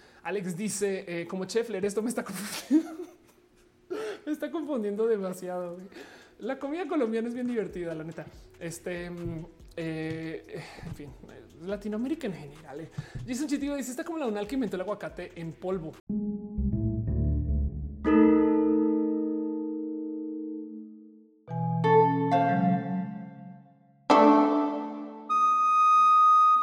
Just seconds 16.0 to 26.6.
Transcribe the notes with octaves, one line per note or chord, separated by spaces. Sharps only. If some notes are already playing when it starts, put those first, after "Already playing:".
G#3
C2
A2
D2
C#2
A3 D#4 A4 A#4
B2 E3 G#5
C#4 A4
C5 F5
C#3 F#3 G#3
A3 D4
D#6